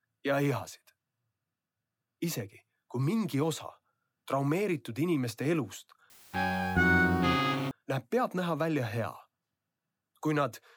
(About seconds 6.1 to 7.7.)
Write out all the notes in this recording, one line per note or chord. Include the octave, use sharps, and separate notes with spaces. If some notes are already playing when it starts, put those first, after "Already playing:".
F#2 G5 G#5
F2 D#4 F#4 F#5
C#3 C4 G#4